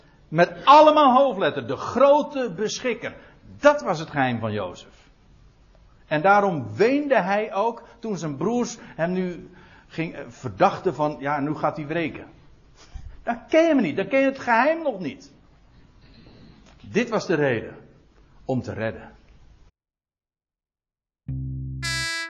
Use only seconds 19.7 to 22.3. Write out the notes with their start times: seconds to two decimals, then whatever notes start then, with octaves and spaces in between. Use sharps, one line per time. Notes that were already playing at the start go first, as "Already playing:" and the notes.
21.28 C2
21.83 E4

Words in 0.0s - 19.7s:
Met allemaal hoofdletter. De grote beschikker. Dat was het geheim van Jozef. En daarom weende hij ook toen zijn broers hem nu ging, eh, verdachten van, ja, nu gaat hij wreken. Dat ken je hem niet, dan ken je het geheim nog niet. Dit was de reden om te redden.